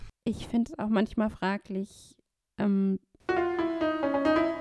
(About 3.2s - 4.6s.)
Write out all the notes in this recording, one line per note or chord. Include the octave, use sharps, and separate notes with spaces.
F#4
F4
E4
D#4
C#4
C#4
D#4
E4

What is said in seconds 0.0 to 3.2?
Ich finde es auch manchmal fraglich, ähm,